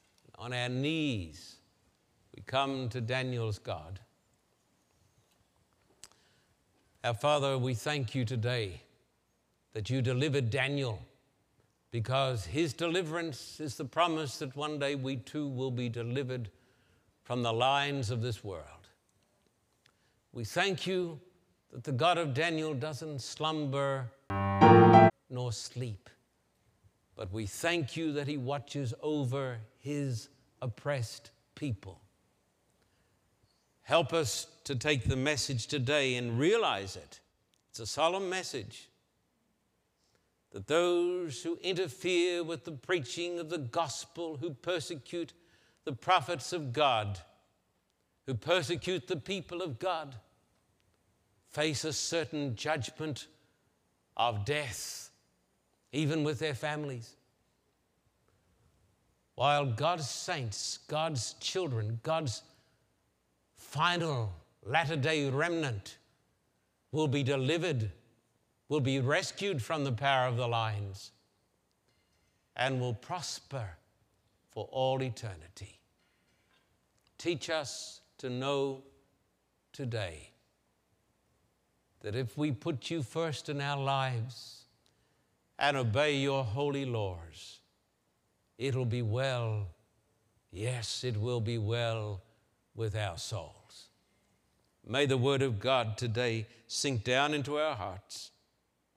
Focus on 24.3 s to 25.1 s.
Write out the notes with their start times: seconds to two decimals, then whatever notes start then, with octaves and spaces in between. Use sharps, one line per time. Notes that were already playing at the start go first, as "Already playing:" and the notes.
Already playing: G2
24.61 A2 F3 A#3 G5 A#5
24.93 E5 G5